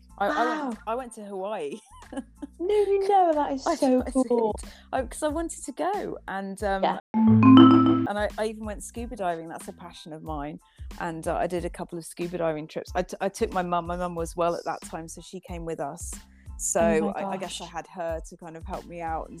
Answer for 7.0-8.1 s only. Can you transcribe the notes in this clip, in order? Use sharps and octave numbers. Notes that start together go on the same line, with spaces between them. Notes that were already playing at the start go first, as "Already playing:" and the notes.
A3
A2
C4
E4
E4
E4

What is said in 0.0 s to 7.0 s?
I, I, Wow. went, I went to Hawaii. no no that is so I cool because I, wanted to go and um, Yeah.